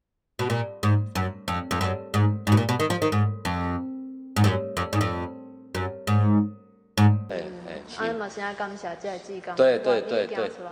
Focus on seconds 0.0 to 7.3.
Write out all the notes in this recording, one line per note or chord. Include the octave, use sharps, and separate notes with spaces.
B2
A#2
G#2
F#2
F2
F2
F#2
G#2
G#2
B2
A#2
B2
D#3
F3
D#3
G#2
F2
G#2
F#2
F2
G#2
F2
F#2
G#2
G#2